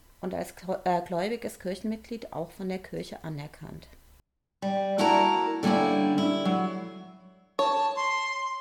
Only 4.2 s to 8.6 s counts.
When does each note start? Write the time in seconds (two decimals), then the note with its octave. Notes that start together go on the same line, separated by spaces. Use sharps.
4.62 G3
4.98 A#3 E4 F#4 A#4 A5 A#5
5.63 D3 G3 A#3 C#4 E4
6.18 E4
6.45 F#3
7.59 C#5 A5
7.96 C6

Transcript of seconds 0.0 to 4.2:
und als äh, gläubiges Kirchenmitglied auch von der Kirche anerkannt.